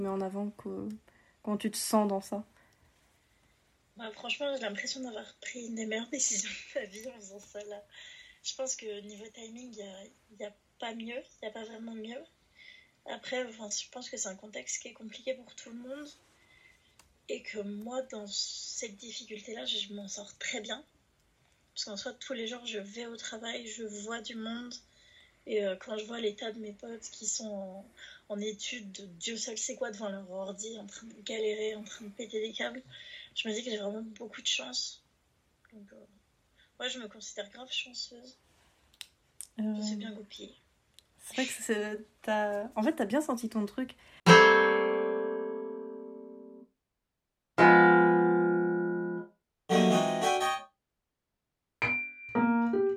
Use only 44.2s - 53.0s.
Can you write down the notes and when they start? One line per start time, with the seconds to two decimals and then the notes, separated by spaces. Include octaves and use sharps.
44.26 G3 A3 A#3 C4 C5 C#5
47.58 F3 G#3 B3
49.70 D3 F#3 G3 A3 A#3 D#4
49.89 E3 G#3 C4 D#4 F4 F#4
50.21 D4 F#4 A4 E5 G5 G#5
50.40 C#5 D#5 G5 A5
51.82 D7
52.35 A#3
52.73 G4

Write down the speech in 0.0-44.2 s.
mets en avant que, Comment tu te sens dans ça? Bah, franchement, j'ai l'impression d'avoir pris une des meilleures décisions de ma vie en faisant ça là. Je pense que niveau timing, il n'y a, pas mieux, il n'y a pas vraiment mieux. Après, enfin, je pense que c'est un contexte qui est compliqué pour tout le monde. Et que moi, dans cette difficulté-là, je, m'en sors très bien. Parce qu'en soit, tous les jours, je vais au travail, je vois du monde. Et euh, quand je vois l'état de mes potes qui sont en, études, Dieu seul sait quoi, devant leur ordi, en train de galérer, en train de péter des câbles, je me dis que j'ai vraiment beaucoup de chance. Donc, euh, je me considère grave chanceuse. Je suis bien goupillée. C'est vrai que c'est. En fait, t'as bien senti ton truc.